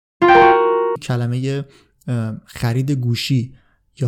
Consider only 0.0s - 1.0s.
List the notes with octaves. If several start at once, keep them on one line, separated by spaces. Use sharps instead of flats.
F4
G5
A#4
F#4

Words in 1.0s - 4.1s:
کلمه خرید گوشی یا